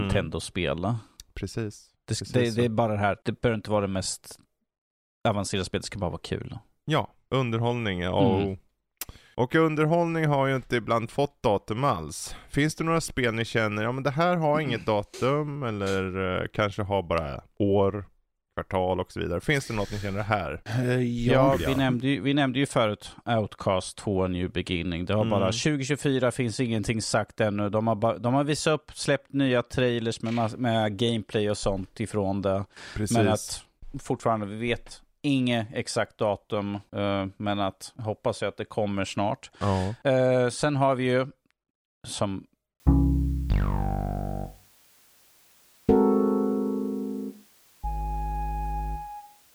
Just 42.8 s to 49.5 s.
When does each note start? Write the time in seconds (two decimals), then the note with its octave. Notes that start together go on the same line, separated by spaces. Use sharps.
42.87 C2 E3 C#4
43.50 G1
45.89 G#3 C4 F#4 A4 A#4 F#5
47.84 G#1 G#5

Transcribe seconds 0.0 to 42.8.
Nintendo-spel. Precis. Det, Precis det, det, är bara det här, det behöver inte vara det mest avancerade spelet, det ska bara vara kul. Ja, underhållning och, mm. Och underhållning har ju inte ibland fått datum alls. Finns det några spel ni känner, ja men det här har inget datum eller uh, kanske har bara år, kvartal och så vidare. Finns det något ni känner här? Uh, ja, vi nämnde, ju, vi nämnde ju förut Outcast 2 New Beginning. Det har mm. bara 2024 finns ingenting sagt ännu. De har, ba, de har visat upp, släppt nya trailers med, med gameplay och sånt ifrån det. Precis. Men att fortfarande, vi vet inget exakt datum, uh, men att hoppas jag att det kommer snart. Oh. Sen har vi ju, som